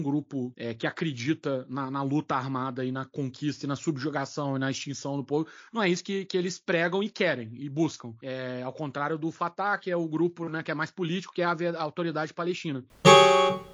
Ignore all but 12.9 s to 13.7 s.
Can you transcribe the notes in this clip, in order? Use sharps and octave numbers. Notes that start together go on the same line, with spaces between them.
F#3 G4 G#4 C#6